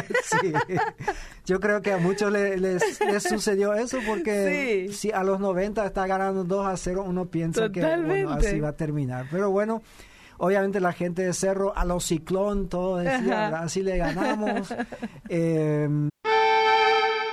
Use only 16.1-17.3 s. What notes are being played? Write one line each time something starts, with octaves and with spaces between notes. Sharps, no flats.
A4 G5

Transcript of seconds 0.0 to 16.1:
sí. Yo creo que a muchos les, sucedió eso porque si a los 90 está ganando 2 a 0, uno piensa que así va a terminar. Pero bueno, obviamente la gente de Cerro a los ciclón, todo decía, así le ganamos. Eh,